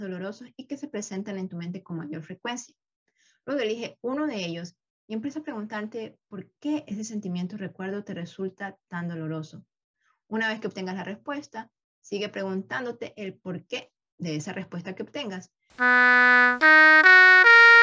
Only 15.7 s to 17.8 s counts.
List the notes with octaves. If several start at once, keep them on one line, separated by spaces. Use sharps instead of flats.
B3
D#4
F#4
A#4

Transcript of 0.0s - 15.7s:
dolorosos y que se presentan en tu mente con mayor frecuencia. Luego elige uno de ellos y empieza a preguntarte por qué ese sentimiento o recuerdo te resulta tan doloroso. Una vez que obtengas la respuesta, sigue preguntándote el por qué de esa respuesta que obtengas